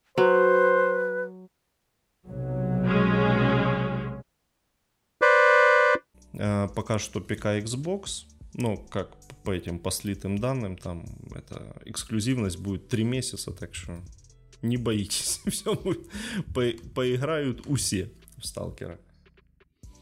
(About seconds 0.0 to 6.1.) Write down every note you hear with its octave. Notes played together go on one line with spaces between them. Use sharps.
F#3 B4 C5
B1 C3 F#3
G#3 C#4
B4 C5 D5